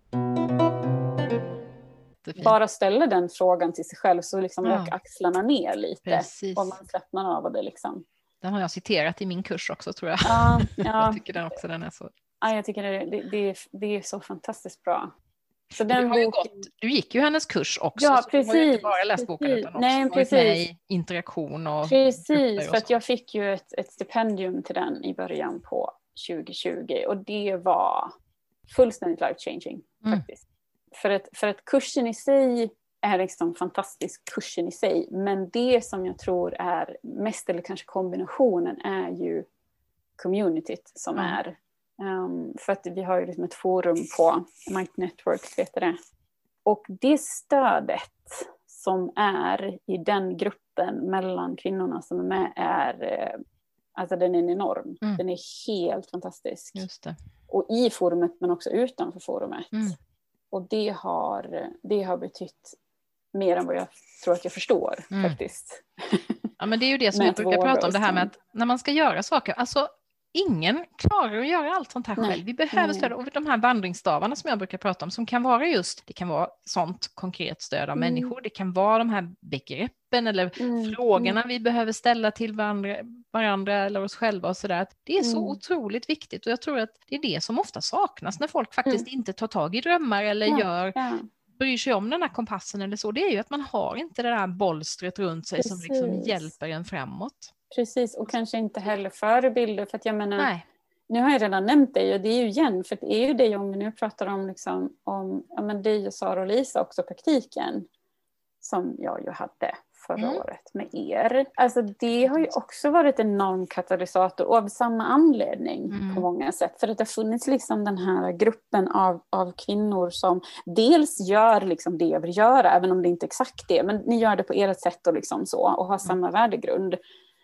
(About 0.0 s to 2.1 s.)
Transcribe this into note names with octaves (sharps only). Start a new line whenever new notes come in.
B2
E4
B2
E4
C3
F3 D4
A#3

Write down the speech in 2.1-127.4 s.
bara ställer den frågan till sig själv så liksom ja. axlarna ner lite. Precis. Och man slappnar av och det liksom. Den har jag citerat i min kurs också tror jag. Ja, ja. jag tycker den också den är så. Ja, jag tycker det, det, det, är, det är så fantastiskt bra. Så den du, boken... gått, du gick ju hennes kurs också, ja, precis, så du har ju inte bara läst boken precis. utan också Nej, varit med i interaktion och Precis, för att jag fick ju ett, ett stipendium till den i början på 2020 och det var fullständigt life changing. Mm. faktiskt. För att, för att kursen i sig är liksom fantastisk, kursen i sig. Men det som jag tror är mest, eller kanske kombinationen, är ju communityt som mm. är. Um, för att vi har ju liksom ett forum på Might Network, heter det. Och det stödet som är i den gruppen mellan kvinnorna som är med är, eh, alltså den är enorm. Mm. Den är helt fantastisk. Just det och i forumet men också utanför forumet. Mm. Och det har, det har betytt mer än vad jag tror att jag förstår mm. faktiskt. Ja men det är ju det som jag brukar prata om, det här med att när man ska göra saker, alltså ingen klarar att göra allt sånt här Nej. själv. Vi behöver stöd och de här vandringsstavarna som jag brukar prata om som kan vara just, det kan vara sånt konkret stöd av mm. människor, det kan vara de här begreppen eller mm. frågorna mm. vi behöver ställa till varandra, varandra eller oss själva och sådär. Det är så mm. otroligt viktigt och jag tror att det är det som ofta saknas när folk faktiskt mm. inte tar tag i drömmar eller ja. gör ja bryr sig om den här kompassen eller så, det är ju att man har inte det där bolstret runt sig som liksom Precis. hjälper en framåt. Precis, och kanske inte heller förebilder. För att jag menar, Nej. nu har jag redan nämnt dig och det är ju igen, för det är ju det om vi nu pratar om, liksom, om ja, men dig och Sara och Lisa också, praktiken som jag ju hade förra Mm. året med er. Alltså det har ju också varit en enorm katalysator och av samma anledning Mm. på många sätt. För att det har funnits liksom den här gruppen av, av kvinnor som dels gör liksom det jag vill göra, även om det inte är exakt det, men ni gör det på ert sätt och liksom så och har samma värdegrund.